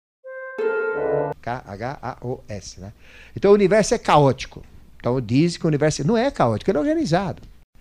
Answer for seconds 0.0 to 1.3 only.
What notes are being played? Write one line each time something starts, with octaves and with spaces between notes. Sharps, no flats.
C5
A4 A#4 C5
C#2 D3 B4